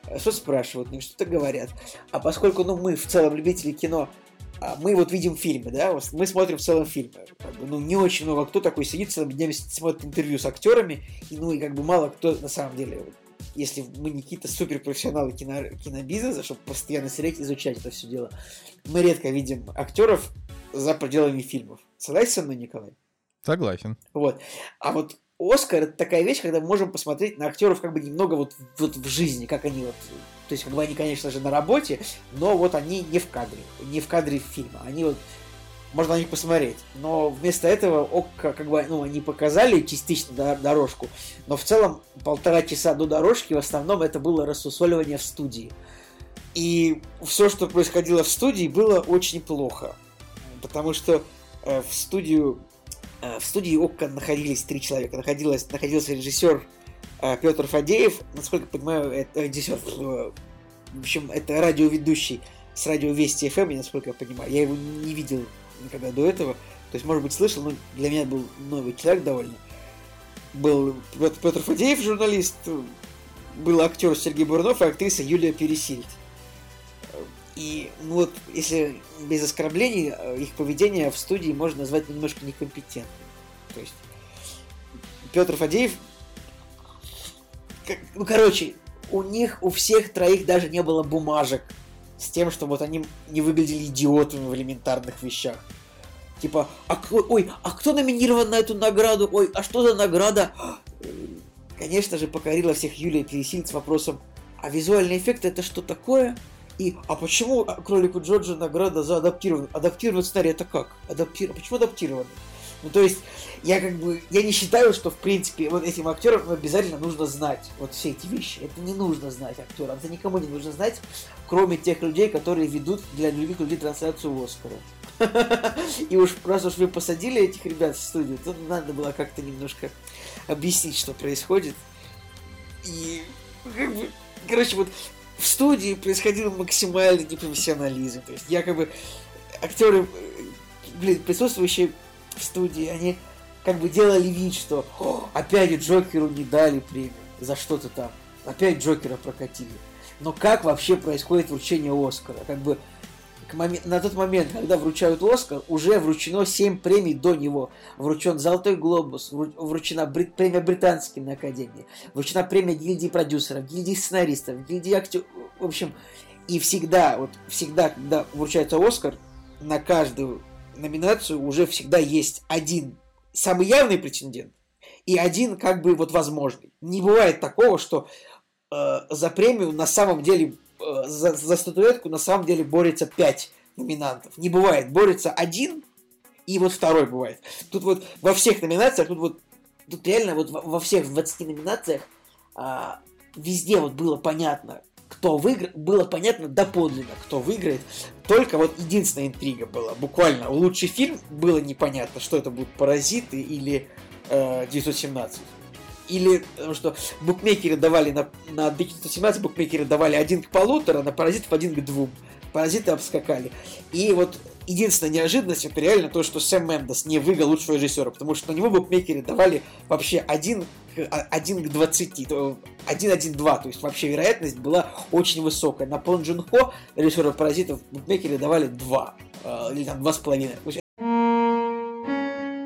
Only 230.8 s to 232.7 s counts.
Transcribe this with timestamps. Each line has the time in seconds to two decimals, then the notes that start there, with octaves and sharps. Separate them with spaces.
231.01 A#3
232.05 C#4